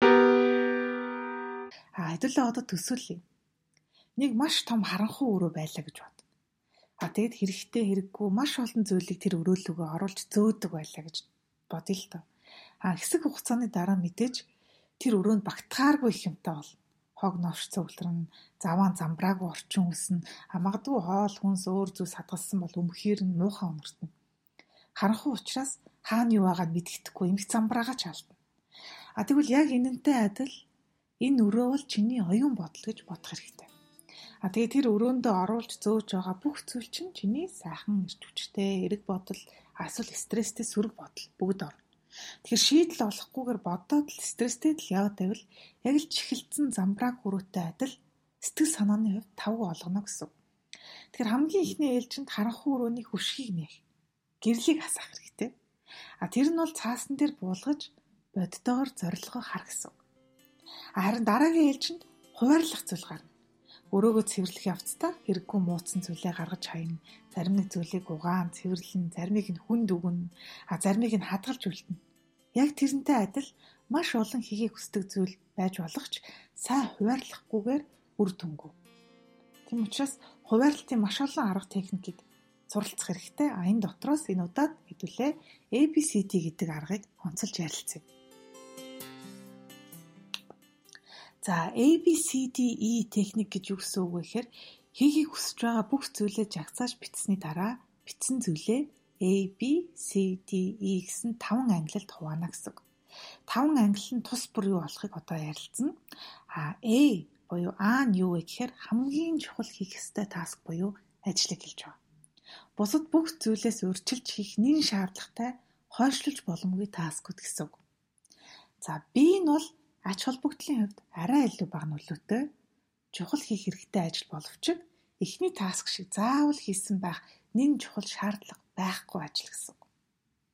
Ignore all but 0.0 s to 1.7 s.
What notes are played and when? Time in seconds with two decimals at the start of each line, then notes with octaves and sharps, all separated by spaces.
0.02 B3 G4 A#4